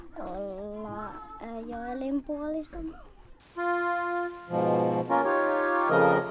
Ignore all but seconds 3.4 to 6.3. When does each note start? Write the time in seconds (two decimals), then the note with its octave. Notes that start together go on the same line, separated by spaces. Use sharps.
3.57 F4
4.50 G#2 B2 F3
5.10 A#3 C#4 F4 A#4
5.24 D#4 F4 G4 C#5
5.89 F2 C#3 F3 A3 A#4 D#5